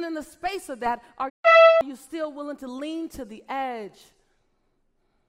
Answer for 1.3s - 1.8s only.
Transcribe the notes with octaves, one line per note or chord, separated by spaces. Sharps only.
E5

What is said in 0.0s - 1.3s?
in the space of that, are